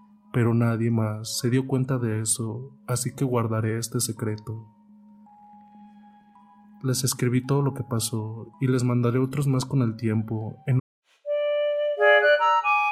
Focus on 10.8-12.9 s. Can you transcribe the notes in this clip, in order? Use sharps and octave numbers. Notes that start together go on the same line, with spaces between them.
D5
G#4 D5 F5
D5 F#6
A#5 E6
G#5 D6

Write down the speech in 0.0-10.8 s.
pero nadie más se dio cuenta de eso, así que guardaré este secreto. Les escribí todo lo que pasó y les mandaré otros más con el tiempo en